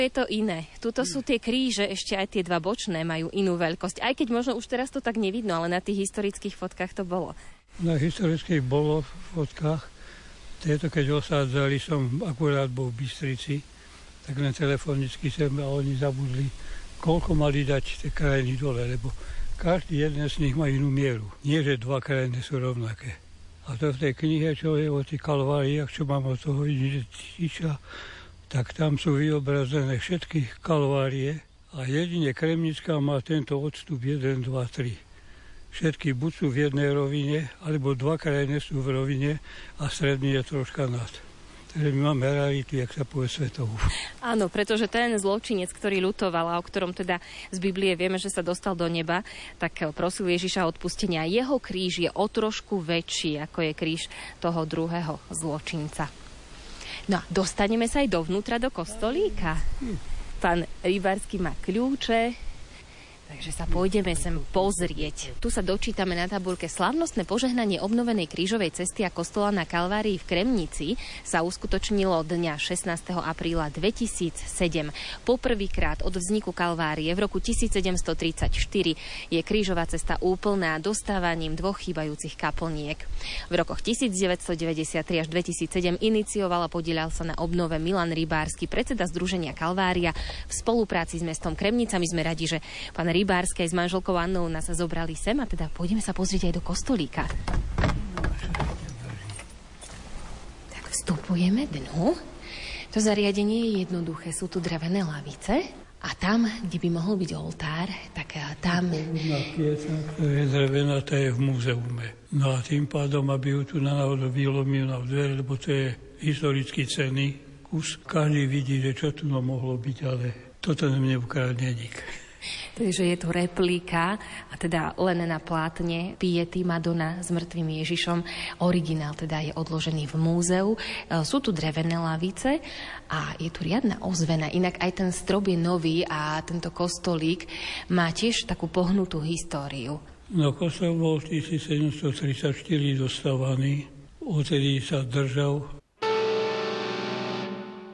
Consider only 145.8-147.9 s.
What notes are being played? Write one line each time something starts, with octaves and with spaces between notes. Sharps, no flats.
B1 G3 G#3 F#4 A4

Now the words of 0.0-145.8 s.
je to iné. Tuto sú tie kríže, ešte aj tie dva bočné majú inú veľkosť. Aj keď možno už teraz to tak nevidno, ale na tých historických fotkách to bolo. Na historických bolo v fotkách. Tieto, keď osádzali, som akurát bol v Bystrici, tak len telefonicky sem a oni zabudli, koľko mali dať tie krajiny dole, lebo každý jeden z nich má inú mieru. Nie, že dva krajiny sú rovnaké. A to v tej knihe, čo je o tých kalváriách, čo mám od toho Iničiča, tak tam sú vyobrazené všetky kalvárie a jedine Kremnická má tento odstup 1, 2, 3 všetky buď sú v jednej rovine, alebo dva krajiny sú v rovine a stredný je troška nad. Takže my máme realitu, jak sa povie svetovú. Áno, pretože ten zločinec, ktorý lutoval a o ktorom teda z Biblie vieme, že sa dostal do neba, tak prosil Ježiša odpustenia. Jeho kríž je o trošku väčší, ako je kríž toho druhého zločinca. No a dostaneme sa aj dovnútra do kostolíka. Pán Rybársky má kľúče, Takže sa pôjdeme sem pozrieť. Tu sa dočítame na tabulke slavnostné požehnanie obnovenej krížovej cesty a kostola na Kalvárii v Kremnici sa uskutočnilo dňa 16. apríla 2007. Poprvýkrát od vzniku Kalvárie v roku 1734 je krížová cesta úplná dostávaním dvoch chýbajúcich kaplniek. V rokoch 1993 až 2007 inicioval a podielal sa na obnove Milan Rybársky, predseda Združenia Kalvária v spolupráci s mestom Kremnica. My sme radi, že pán Rybárskej s manželkou Annou nás zobrali sem a teda pôjdeme sa pozrieť aj do kostolíka. Tak vstupujeme dnu. To zariadenie je jednoduché. Sú tu drevené lavice a tam, kde by mohol byť oltár, tak eh, tam... je drevená, tá je v múzeume. No a tým pádom, aby ju tu na náhodou vylomil na dvere, lebo to je historicky cenný kus. Každý vidí, že čo tu no mohlo byť, ale toto nám neukradne nik. Takže je to replika a teda len na plátne Piety Madonna s mŕtvým Ježišom. Originál teda je odložený v múzeu. E, sú tu drevené lavice a je tu riadna ozvena. Inak aj ten strop je nový a tento kostolík má tiež takú pohnutú históriu. No kostol bol v 1734 dostávaný. Odtedy sa držal